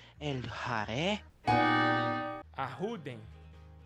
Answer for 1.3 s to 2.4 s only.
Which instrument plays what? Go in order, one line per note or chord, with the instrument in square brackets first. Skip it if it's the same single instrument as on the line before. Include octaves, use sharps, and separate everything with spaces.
[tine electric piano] A#2 B3 [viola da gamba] D#4 G4 D5 [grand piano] F#5 G#5